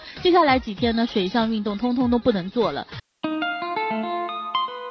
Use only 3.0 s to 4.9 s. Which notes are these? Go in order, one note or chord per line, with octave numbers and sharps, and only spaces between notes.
D#4
F5
F4
A4
A3
F4
D#6
C6
B4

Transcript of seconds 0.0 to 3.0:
接下来几天呢，水上运动通通都不能做了。